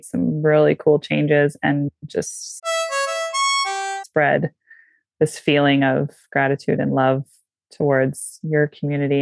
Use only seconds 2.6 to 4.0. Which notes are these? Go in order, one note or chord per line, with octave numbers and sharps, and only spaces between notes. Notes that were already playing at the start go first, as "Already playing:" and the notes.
E5
C#5
E5
C#6
G4